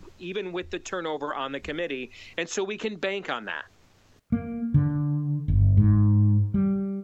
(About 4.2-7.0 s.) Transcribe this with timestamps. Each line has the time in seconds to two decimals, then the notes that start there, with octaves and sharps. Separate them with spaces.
4.32 A#3
4.74 D3
5.48 G1
5.77 G#2
6.54 G3